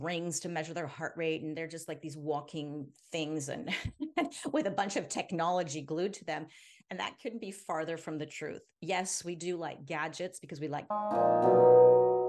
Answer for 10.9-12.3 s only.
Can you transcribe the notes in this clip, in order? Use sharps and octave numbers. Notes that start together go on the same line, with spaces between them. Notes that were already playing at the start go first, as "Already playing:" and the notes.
Already playing: G#3
A#2 F3 A#3 D#4
B2 F#3 B3